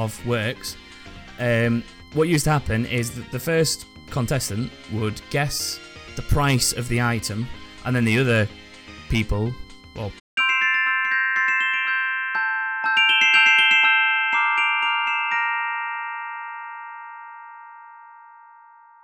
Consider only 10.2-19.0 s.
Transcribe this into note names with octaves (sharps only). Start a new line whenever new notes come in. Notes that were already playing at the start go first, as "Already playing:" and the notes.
C6 E6 G6 D7 F7
C7 E7
A6 C7
A6
C6 E6 G6
C7
G6 A#6
C6 E6 G6 A6 C7
C7 E7
E7 G7
D7 F7
C6 E6 G6
A5 E6 G6
A5 E6 G6
D7 F7
E7 G7
C7 E7
A5 E6 G6 D7 F7
C7 E7
E7 G7
C7 E7
A5 E6 G6
A#5 D6 F6 C7 E7
D7 F7
A#5 D6 F6 D7 F7
C7 E7
A#5 D6 F6 A#6 D7